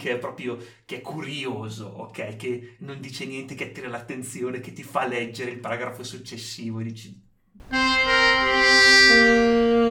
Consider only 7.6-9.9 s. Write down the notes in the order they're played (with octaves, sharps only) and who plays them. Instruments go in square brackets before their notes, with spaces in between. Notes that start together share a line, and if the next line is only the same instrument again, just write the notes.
[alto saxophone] C4 [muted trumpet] C5
[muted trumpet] A#4
G4
[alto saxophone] A#3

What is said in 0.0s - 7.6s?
che è proprio, che è curioso, ok? Che non dice niente, che attira l'attenzione, che ti fa leggere il paragrafo successivo e dici